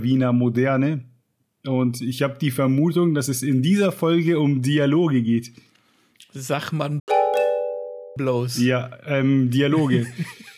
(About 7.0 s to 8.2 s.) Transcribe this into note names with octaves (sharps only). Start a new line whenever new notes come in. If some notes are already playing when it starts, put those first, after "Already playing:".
G#4 A4 B4 D5 G5 G#5
B4 D5 E7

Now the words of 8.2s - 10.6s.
bloß. Ja, ähm, Dialoge.